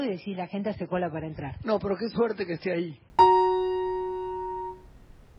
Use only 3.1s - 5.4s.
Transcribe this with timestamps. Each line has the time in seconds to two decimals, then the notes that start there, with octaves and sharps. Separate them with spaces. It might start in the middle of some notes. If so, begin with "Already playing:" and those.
3.19 F#4 A#5